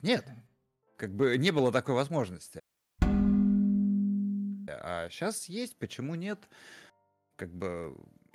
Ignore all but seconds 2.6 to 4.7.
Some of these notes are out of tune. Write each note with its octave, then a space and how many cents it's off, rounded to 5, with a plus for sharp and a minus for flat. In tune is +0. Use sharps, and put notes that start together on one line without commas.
G3 +45 B3 +0